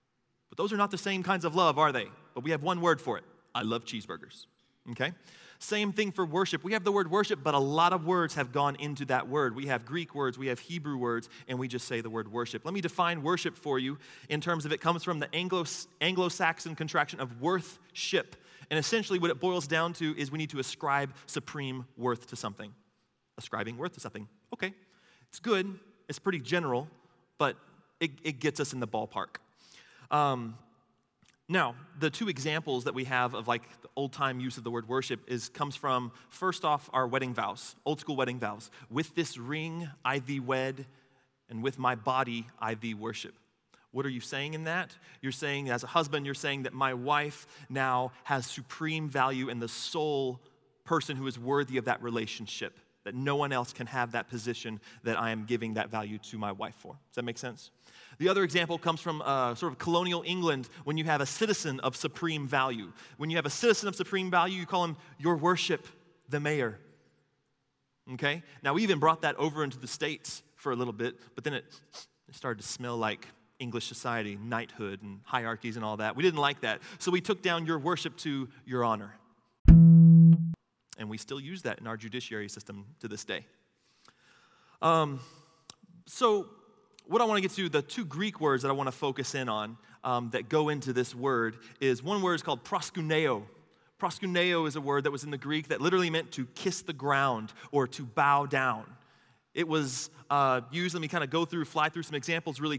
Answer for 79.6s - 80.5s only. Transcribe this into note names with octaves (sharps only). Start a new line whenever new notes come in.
E3